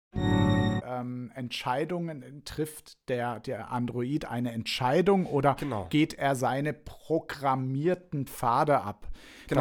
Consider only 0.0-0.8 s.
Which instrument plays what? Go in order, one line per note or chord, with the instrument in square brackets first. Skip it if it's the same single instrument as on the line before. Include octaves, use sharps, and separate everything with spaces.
[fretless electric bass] G1 [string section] A2 C3 A#6 [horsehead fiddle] F#3 [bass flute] D4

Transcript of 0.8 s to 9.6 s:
ähm, Entscheidungen trifft der, der Android eine Entscheidung oder genau. geht er seine programmierten Pfade ab? Genau.